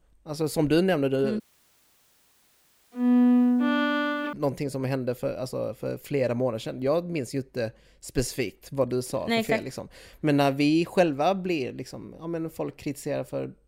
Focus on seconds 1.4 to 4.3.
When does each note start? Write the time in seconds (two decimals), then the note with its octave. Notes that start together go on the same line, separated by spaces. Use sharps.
2.96 B3
3.61 D4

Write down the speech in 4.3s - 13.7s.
någonting som hände för, alltså, för flera månader sedan. Jag minns ju inte specifikt vad du sa Nej, för fel. Liksom. Men när vi själva blir, liksom, ja men folk kritiserar för